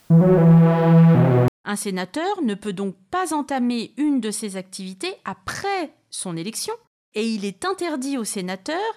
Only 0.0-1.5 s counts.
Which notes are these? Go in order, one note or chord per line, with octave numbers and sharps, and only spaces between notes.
E3
F#3
E3
B2
C3
B2